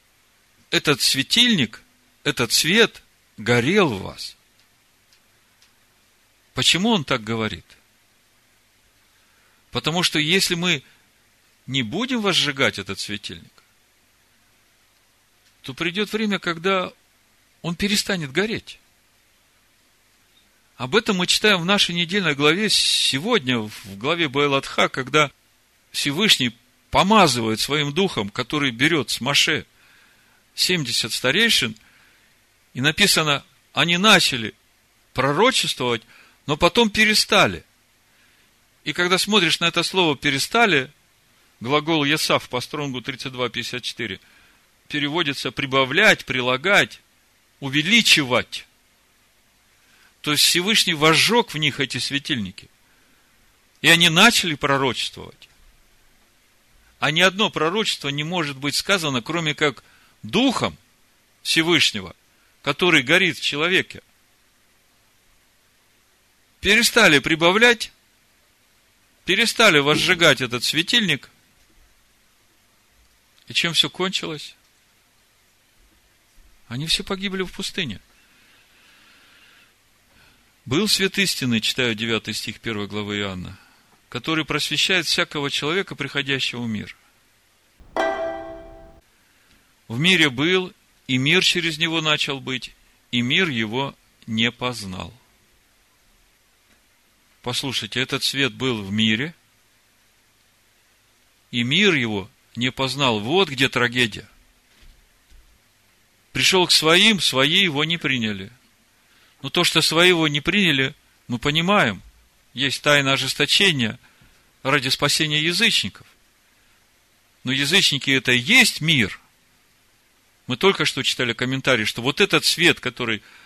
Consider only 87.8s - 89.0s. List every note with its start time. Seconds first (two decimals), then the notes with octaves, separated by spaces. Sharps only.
87.96 E4 G4